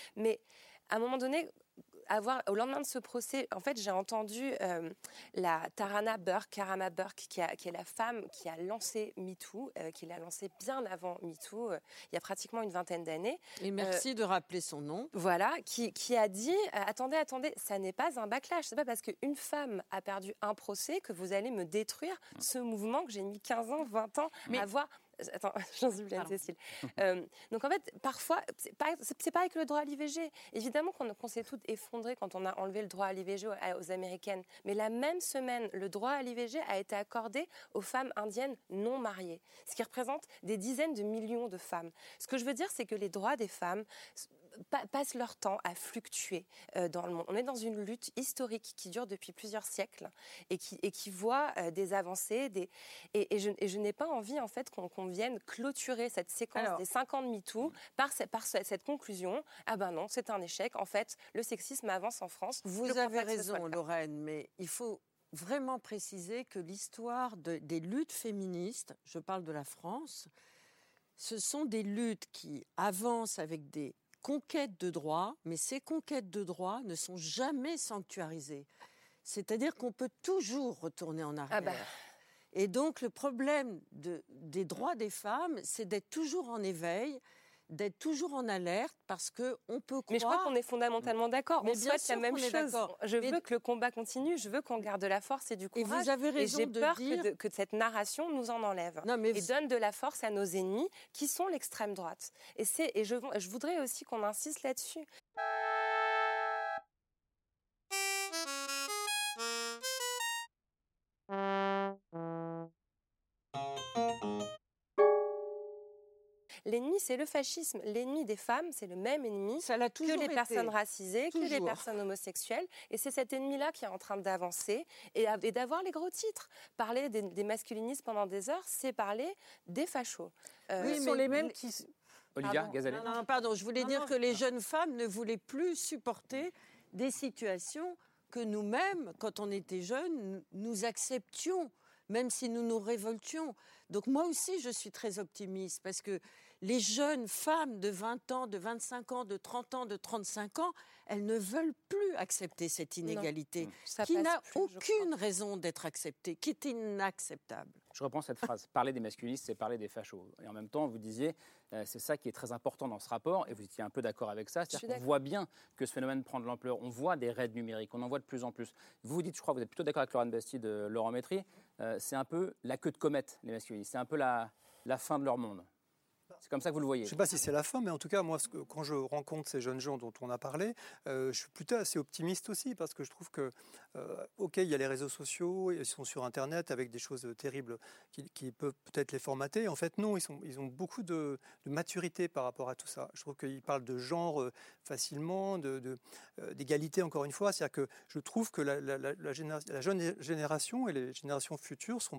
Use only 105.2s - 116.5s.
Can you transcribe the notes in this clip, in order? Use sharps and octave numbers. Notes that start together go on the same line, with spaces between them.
A4 E5 G5 G#5
G4
E4
C#4
C#4
G#4
G#5
A#3
C5
B4
A#5
G3
E3
C#3
C5
A#3
A#5
G#2
D#5
G4 G#4 D5 D#5 G5 G#5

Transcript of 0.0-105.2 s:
mais à un moment donné, avoir, au lendemain de ce procès, en fait, j'ai entendu euh, la Tarana Burke, Karama Burke, qui, a- qui est la femme qui a lancé MeToo, euh, qui l'a lancé bien avant MeToo, euh, il y a pratiquement une vingtaine d'années. Et merci de rappeler son nom. Voilà, qui, qui a dit attendez, attendez, ça n'est pas un backlash. C'est pas parce qu'une femme a perdu un procès que vous allez me détruire ce mouvement que j'ai mis 15 ans, 20 ans à voir Attends, j'en suis pleine, Cécile. Euh, donc en fait, parfois, c'est pareil, que le droit à l'IVG. Évidemment qu'on s'est toutes effondrées quand on a enlevé le droit à l'IVG aux, aux Américaines. Mais la même semaine, le droit à l'IVG a été accordé aux femmes indiennes non mariées, ce qui représente des dizaines de millions de femmes. Ce que je veux dire, c'est que les droits des femmes passent leur temps à fluctuer euh, dans le monde. On est dans une lutte historique qui dure depuis plusieurs siècles et qui, et qui voit euh, des avancées. Des... Et, je, je n'ai pas envie en fait qu'on vienne clôturer cette séquence des 5 ans de MeToo par, par cette conclusion. Ah ben non, c'est un échec. En fait, le sexisme avance en France. Vous avez raison, Lorraine, mais il faut vraiment préciser que l'histoire de, des luttes féministes, je parle de la France, ce sont des luttes qui avancent avec des conquêtes de droits, mais ces conquêtes de droits ne sont jamais sanctuarisées. C'est-à-dire qu'on peut toujours retourner en arrière. Ah bah. Et donc le problème de, des droits des femmes, c'est d'être toujours en éveil, d'être toujours en alerte parce que on peut croire. Mais je crois qu'on est fondamentalement d'accord. On souhaite la même chose. Je veux que le combat continue. Je veux qu'on garde de la force et du courage. Et vous avez raison et de peur dire que, que, cette narration nous en enlève et donne de la force à nos ennemis qui sont l'extrême droite. Et c'est et je, je voudrais aussi qu'on insiste là-dessus.